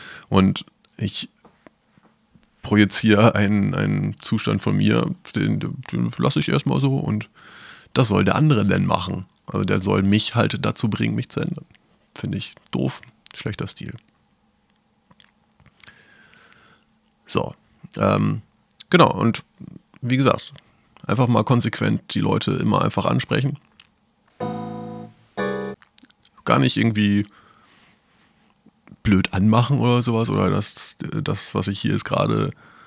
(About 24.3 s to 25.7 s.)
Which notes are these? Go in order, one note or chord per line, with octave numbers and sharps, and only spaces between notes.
A1 B3
C2 G#4 B4 D5 C#6